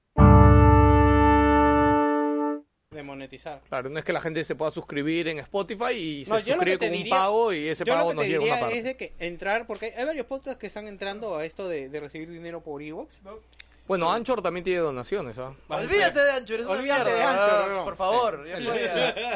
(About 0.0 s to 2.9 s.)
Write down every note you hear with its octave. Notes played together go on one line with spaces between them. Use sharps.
C#2 G2 A#2 D4 A4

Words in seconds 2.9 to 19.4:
De, monetizar. Claro, no es que la gente se pueda suscribir en Spotify y se No, lo suscribe con un diría- pago y ese yo pago lo que nos te llega diría una parte. es de que entrar, porque hay varios podcasts que están entrando a esto de, de recibir dinero por Evox. Bueno, Anchor también tiene donaciones, ¿ah? Olvídate de Anchor, es una Olvídate mierda. de Anchor, ah, weón. Por favor, ya fue, ya.